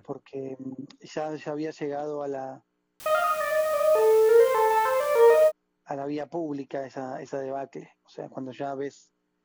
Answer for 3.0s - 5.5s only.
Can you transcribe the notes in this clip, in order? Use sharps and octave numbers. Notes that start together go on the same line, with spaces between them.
D#5
F5
D#5
D5
D#5
D#5
D5
D#5
A4
A#4
C5
A4
A4
C5
D5
A#4
D#5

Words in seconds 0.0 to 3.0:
Porque mm, ya, ya había llegado a la